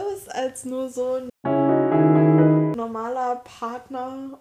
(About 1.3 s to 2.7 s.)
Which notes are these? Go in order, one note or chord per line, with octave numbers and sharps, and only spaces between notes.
C#3 C#4 E4
D#4 F#4
D#3 E4 G#4
E4 G#4
B4 D#5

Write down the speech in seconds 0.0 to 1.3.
ist als nur so ein